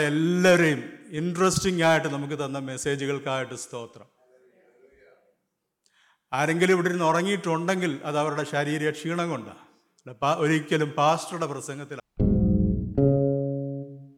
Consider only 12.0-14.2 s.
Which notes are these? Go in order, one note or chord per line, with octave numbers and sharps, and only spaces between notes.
F1 B1 G#2
C#3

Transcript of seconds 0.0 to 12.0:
എല്ലാവരെയും ഇൻട്രസ്റ്റിംഗ് ആയിട്ട് നമുക്ക് തന്ന മെസ്സേജുകൾക്കായിട്ട് സ്തോത്രം. ആരെങ്കിലും ഇവിടെ ഇരുന്ന് ഉറങ്ങിയിട്ടുണ്ടെങ്കിൽ അത് അവരുടെ ശാരീരിക ക്ഷീണം കൊണ്ടാണ്. ഒരിക്കലും പാസ്റ്ററുടെ പ്രസംഗത്തിൽ